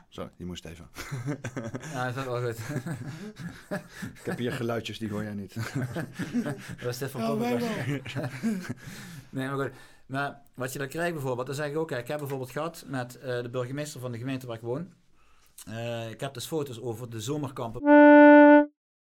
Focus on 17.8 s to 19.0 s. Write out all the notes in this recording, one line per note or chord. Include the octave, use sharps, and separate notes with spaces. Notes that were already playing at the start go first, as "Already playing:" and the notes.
D4